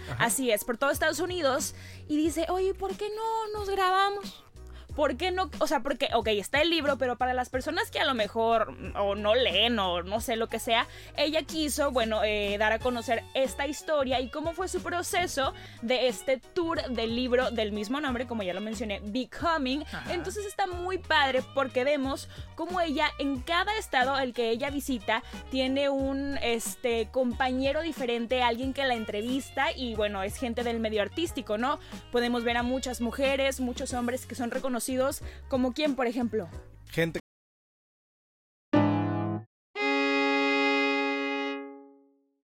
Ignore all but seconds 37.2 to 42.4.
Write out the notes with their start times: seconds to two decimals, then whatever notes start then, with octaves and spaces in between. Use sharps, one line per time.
38.73 G#2 E3 G#3 D4
39.77 C#4 G#4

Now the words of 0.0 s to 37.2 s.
Así es, por todo Estados Unidos. Y dice, oye, ¿por qué no nos grabamos? ¿Por qué no? O sea, porque, ok, está el libro, pero para las personas que a lo mejor mm, o no leen o no sé lo que sea, ella quiso, bueno, eh, dar a conocer esta historia y cómo fue su proceso de este tour del libro del mismo nombre, como ya lo mencioné, Becoming. Entonces está muy padre porque vemos cómo ella en cada estado al que ella visita tiene un este compañero diferente, alguien que la entrevista y bueno, es gente del medio artístico, ¿no? Podemos ver a muchas mujeres, muchos hombres que son reconocidos como quién, por ejemplo. Gente